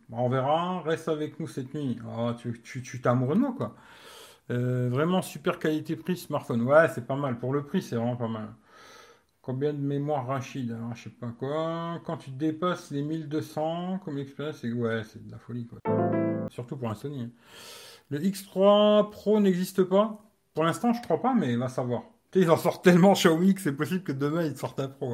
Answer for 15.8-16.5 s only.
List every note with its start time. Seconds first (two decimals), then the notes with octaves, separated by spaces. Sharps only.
15.85 A2 E3 G3 C4 A4
15.98 F4
16.12 E4